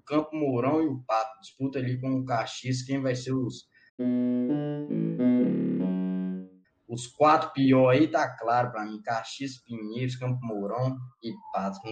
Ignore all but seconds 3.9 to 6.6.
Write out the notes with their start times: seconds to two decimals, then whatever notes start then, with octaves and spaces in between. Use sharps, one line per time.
3.99 B2
4.49 D3
4.89 A1
5.19 B2
5.40 D1
5.79 F#2